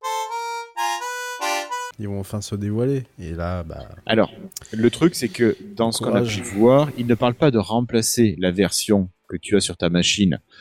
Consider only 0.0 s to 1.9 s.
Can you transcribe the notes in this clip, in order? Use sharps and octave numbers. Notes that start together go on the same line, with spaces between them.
A4 C5
A#4
F4 G#5 A#5
B4
D4 F4 G4
B4 B5